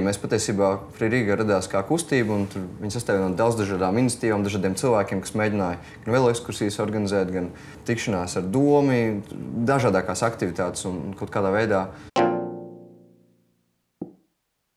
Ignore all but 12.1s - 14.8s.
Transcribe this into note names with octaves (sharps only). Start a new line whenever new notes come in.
A#2 D3 F3 F#3 C4